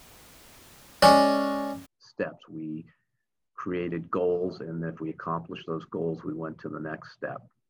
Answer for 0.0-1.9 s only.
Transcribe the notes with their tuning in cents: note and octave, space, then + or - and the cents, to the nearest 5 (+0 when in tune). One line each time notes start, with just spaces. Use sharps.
G#3 +0 C#4 +0 D5 +0